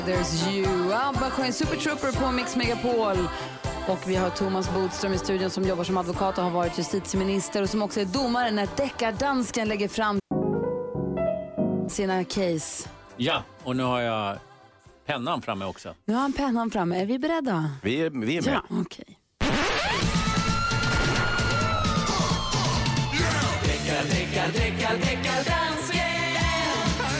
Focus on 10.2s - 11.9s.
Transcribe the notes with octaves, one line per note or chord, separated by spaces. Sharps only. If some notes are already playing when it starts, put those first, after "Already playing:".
G#1 G#2 F#3 F#4
G#4
A#4
B4
C#2 C#3 F#3
E5
D#5
G#1 G#2 F#3 A#3 D#4 D#5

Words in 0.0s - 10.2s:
there's you. Ja, man sjöng Super Trooper på Mix Megapol. Och vi har Thomas Bodström i studion som jobbar som advokat och har varit justitieminister och som också är domare när deckardansken lägger fram